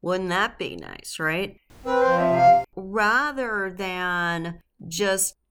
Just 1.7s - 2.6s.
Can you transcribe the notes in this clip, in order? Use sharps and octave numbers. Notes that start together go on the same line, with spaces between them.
C4 B4
C5
F3
E5
C3 F5